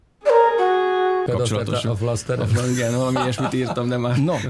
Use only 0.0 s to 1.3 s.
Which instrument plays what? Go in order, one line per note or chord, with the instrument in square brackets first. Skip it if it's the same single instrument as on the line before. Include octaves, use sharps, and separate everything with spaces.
[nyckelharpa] G#4 [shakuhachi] D5
[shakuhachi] A#4
F#4